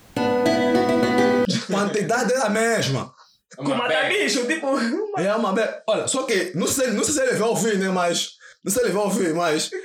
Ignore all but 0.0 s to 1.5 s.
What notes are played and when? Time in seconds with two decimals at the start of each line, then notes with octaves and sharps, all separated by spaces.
0.16 B3 D4
0.45 B3 E4
0.74 B3 F#4
0.89 E4
1.03 B3 F#4
1.18 G4